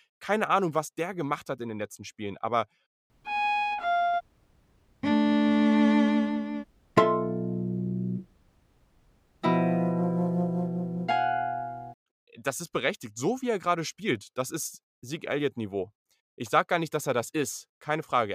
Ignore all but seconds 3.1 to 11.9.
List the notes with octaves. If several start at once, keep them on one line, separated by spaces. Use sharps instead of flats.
G#5
F5
A3 D4
B1 F4 A4 E5 C6
B2 F3 E4 D#5
F5 F#5 G#5